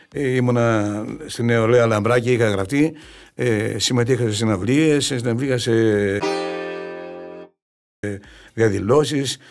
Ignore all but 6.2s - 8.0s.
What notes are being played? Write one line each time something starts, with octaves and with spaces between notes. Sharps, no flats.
F2 D#4 G4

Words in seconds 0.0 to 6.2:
Ε, ήμουνα στην νεολαία Λαμπράκη, είχα γραφτεί. Ε, συμμετείχα σε συναυλίες, συμμετείχα σε